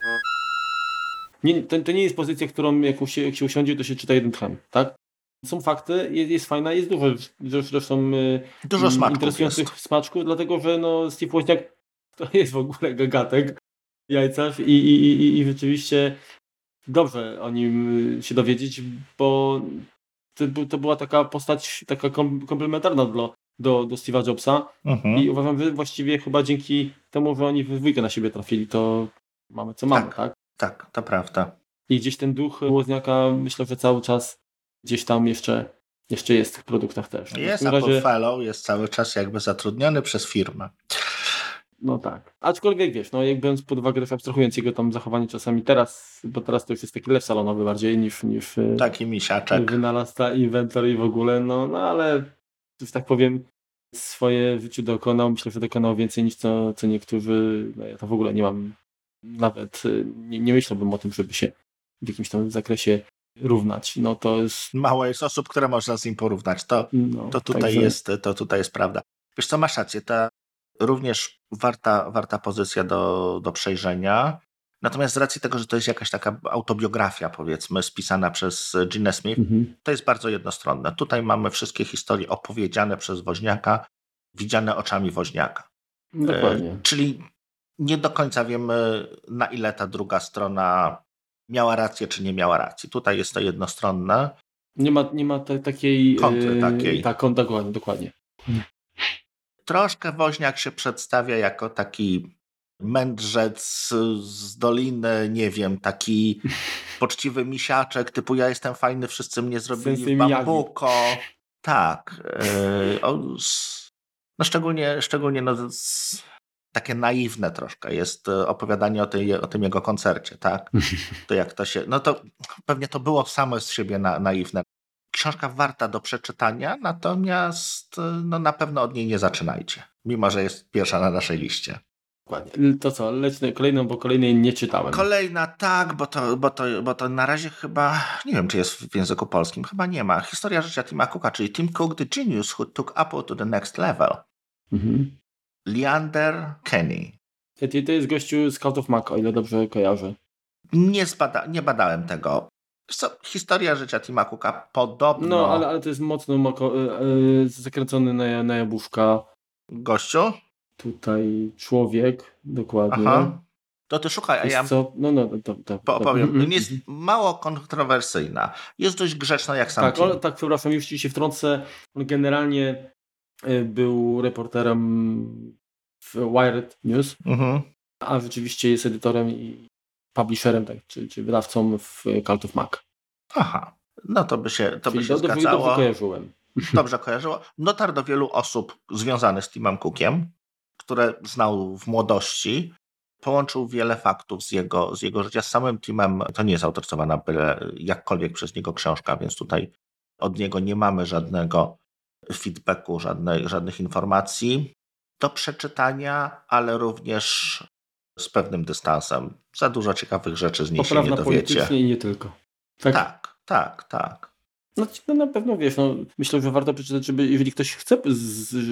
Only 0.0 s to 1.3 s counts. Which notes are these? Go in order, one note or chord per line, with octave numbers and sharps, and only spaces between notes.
A#2 G#6
E6 F6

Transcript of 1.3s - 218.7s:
Nie, to, to nie jest pozycja, którą jak się, jak się usiądzie, to się czyta jeden tchem, tak? Są fakty, jest, jest fajna, jest dużo zresztą dużo smaczków interesujących jest. smaczków, dlatego że no, Steve Wozniak to jest w ogóle gagatek jajcarz i, i, i, i rzeczywiście dobrze o nim się dowiedzieć, bo to, była taka postać taka komplementarna do, do, do Steve'a Jobsa mhm. i uważam, że właściwie chyba dzięki temu, że oni w dwójkę na siebie trafili, to mamy co mamy, tak? Tak, tak to prawda. I gdzieś ten duch Łozniaka myślę, że cały czas gdzieś tam jeszcze, jeszcze jest w tych produktach też. Jest Apple razie... Fellow, jest cały czas jakby zatrudniony przez firmę. No tak. Aczkolwiek wiesz, no jak biorąc pod uwagę, abstrahując jego tam zachowanie czasami teraz, bo teraz to już jest taki lew salonowy bardziej niż, niż e, taki misiaczek. Wynalazca inwentor i w ogóle, no, no ale że tak powiem swoje życiu dokonał, myślę, że dokonał więcej niż co, co niektórzy, no ja to w ogóle nie mam nawet, e, nie, nie myślałbym o tym, żeby się w jakimś tam zakresie równać. No to jest... Mało jest osób, które można z nim porównać. To, no, to, tutaj, także... jest, to tutaj jest prawda. Wiesz co, masz rację, ta również warta, warta pozycja do, do przejrzenia. Natomiast z racji tego, że to jest jakaś taka autobiografia, powiedzmy, spisana przez Gina Smith, mhm. to jest bardzo jednostronne. Tutaj mamy wszystkie historie opowiedziane przez Woźniaka, widziane oczami Woźniaka. Dokładnie. E, czyli nie do końca wiemy, na ile ta druga strona miała rację, czy nie miała racji. Tutaj jest to jednostronne. Nie ma, nie ma takiej... Kontry takiej. Tak, dokładnie, dokładnie. Troszkę Woźniak się przedstawia jako taki mędrzec z doliny, nie wiem, taki poczciwy misiaczek, typu ja jestem fajny, wszyscy mnie zrobili w bambuko. Tak. Yy, no szczególnie, szczególnie no, takie naiwne troszkę jest e, opowiadanie o, tej, o tym jego koncercie, tak? To jak to się, no to pewnie to było samo z siebie na, naiwne. Książka warta do przeczytania, natomiast e, no na pewno od niej nie zaczynajcie, mimo że jest pierwsza na naszej liście. Dokładnie. To co, leć kolejną, bo kolejnej nie czytałem. Kolejna tak, bo to, bo, to, bo to na razie chyba, nie wiem czy jest w języku polskim, chyba nie ma. Historia życia Tima Cooka, czyli Tim Cook, the genius who took Apple to the next level. Mhm. Leander Kenny. To jest gościu z Cult of Mac, o ile dobrze kojarzę. Nie, zbada, nie badałem tego. Co, historia życia Tima Cooka podobno... No, ale, ale to jest mocno moko, yy, zakręcony na, na jabłuszka. Gościu? Tutaj człowiek, dokładnie. Aha. To ty szukaj, a ja co? No, no, to, to, mm, jest mało kontrowersyjna. Jest dość grzeczna jak sam Tak, on, tak, przepraszam, już ci się wtrącę. On generalnie był reporterem w Wired News, mhm. a rzeczywiście jest edytorem i publisherem, tak, czy, czy wydawcą w Cult of Mac. Aha, no to by się, to by się dobrze, zgadzało. Dobrze kojarzyłem. Dobrze kojarzyło. Dotarł do wielu osób związanych z Timem Cookiem, które znał w młodości. Połączył wiele faktów z jego, z jego życia. Z samym Timem to nie jest autoryzowana byle jakkolwiek przez niego książka, więc tutaj od niego nie mamy żadnego feedbacku, żadnej, żadnych informacji do przeczytania, ale również z pewnym dystansem. Za dużo ciekawych rzeczy z niej Poprawna się nie dowiecie. i nie tylko. Tak, tak, tak. tak. No, no na pewno wiesz, no, myślę, że warto przeczytać, żeby jeżeli ktoś chce z,